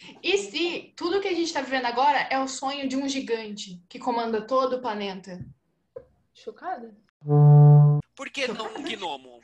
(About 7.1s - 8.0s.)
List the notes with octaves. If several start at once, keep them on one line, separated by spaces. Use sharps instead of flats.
D3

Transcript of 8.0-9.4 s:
Por que não um gnomo?